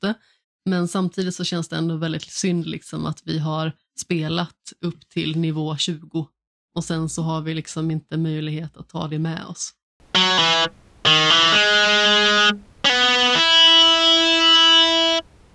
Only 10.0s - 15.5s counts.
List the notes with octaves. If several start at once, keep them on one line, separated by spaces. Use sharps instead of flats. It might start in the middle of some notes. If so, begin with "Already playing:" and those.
F#3
E3
D#3
E3
G#3
C#4
B3
E4